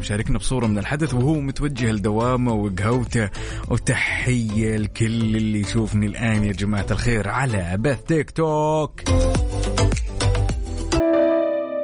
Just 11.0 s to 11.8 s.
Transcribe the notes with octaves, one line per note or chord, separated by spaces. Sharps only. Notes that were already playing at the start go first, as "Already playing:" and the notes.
Already playing: E4 D5
D5
D#5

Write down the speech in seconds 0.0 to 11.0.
مشاركنا بصورة من الحدث وهو متوجه لدوامة وقهوته. وتحية لكل اللي يشوفني الآن يا جماعة الخير على بث تيك توك.